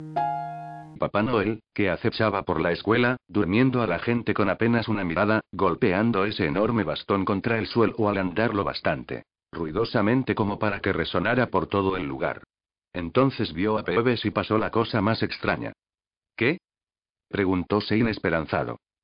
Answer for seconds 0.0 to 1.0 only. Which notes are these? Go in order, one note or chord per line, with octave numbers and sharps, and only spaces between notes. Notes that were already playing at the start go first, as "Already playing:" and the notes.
Already playing: D#3
F5 G#5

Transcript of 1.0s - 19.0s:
Papá Noel, que acechaba por la escuela, durmiendo a la gente con apenas una mirada, golpeando ese enorme bastón contra el suelo al andarlo bastante. Ruidosamente como para que resonara por todo el lugar. Entonces vio a Peeves y pasó la cosa más extraña. ¿Qué? preguntóse inesperanzado.